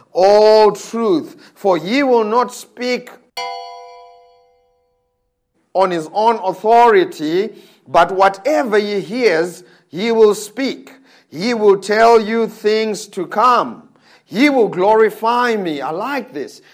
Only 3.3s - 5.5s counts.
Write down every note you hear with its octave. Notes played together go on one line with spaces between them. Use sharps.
B4 F5 G5 B5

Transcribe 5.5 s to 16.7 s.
on His own authority, but whatever He hears, He will speak. He will tell you things to come. He will glorify me. I like this.